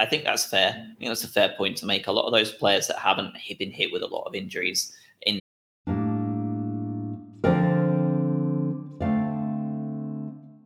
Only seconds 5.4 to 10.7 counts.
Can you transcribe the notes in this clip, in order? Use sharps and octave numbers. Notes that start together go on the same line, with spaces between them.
A2 G3 A#3 D4
D3 F3 C4 A#4 D5
D3 A3 C4 D5 F5